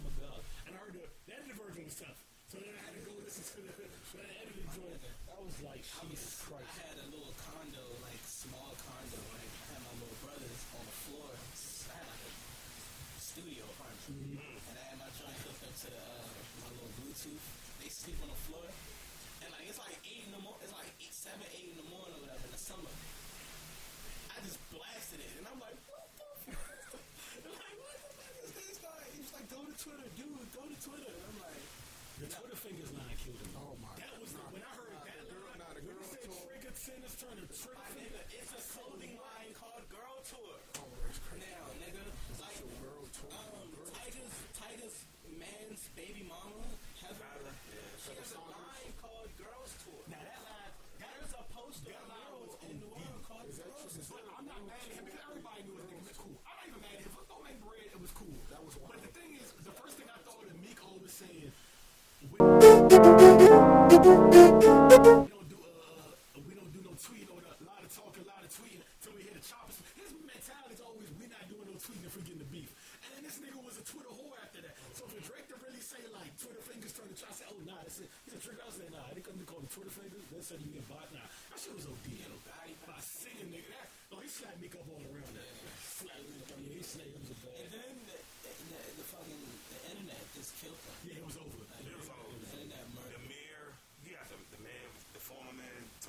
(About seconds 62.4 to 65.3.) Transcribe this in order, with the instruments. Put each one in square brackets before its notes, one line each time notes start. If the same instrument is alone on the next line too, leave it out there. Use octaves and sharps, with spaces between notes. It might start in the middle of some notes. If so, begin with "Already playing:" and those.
Already playing: [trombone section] D#3 F#3 A#3
[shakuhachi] A4
[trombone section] C2 C3 F3 A3 [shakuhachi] F#4
[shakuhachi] F4
F#4
F#4
[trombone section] F#2 D#3 F#3 C4 [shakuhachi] A4
[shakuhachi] F4
[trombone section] D#3 F#3 A3 [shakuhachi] F#4
[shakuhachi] F4
[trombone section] D#2 D#3 A3 C#4 [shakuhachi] A4
[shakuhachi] C5
A#4